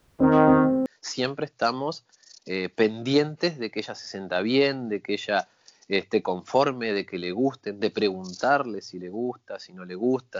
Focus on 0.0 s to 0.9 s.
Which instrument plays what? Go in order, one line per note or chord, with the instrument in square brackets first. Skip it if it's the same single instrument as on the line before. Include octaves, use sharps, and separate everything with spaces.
[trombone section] D#3 [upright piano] C4
[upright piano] C4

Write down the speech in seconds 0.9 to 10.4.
siempre estamos eh, pendientes de que ella se sienta bien, de que ella esté conforme, de que le gusten, de preguntarle si le gusta, si no le gusta,